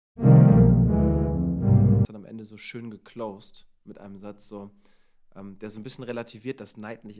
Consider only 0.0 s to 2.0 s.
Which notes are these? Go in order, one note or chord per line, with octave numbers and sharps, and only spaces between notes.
C3 D#3 F3 G3 A3 A#3
B1
D2 E3 G#3
F2
B1 G#2 C3 G3 A#3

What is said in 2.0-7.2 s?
dann am Ende so schön geclosed mit einem Satz, so, ähm, der so ein bisschen relativiert, dass Neid nicht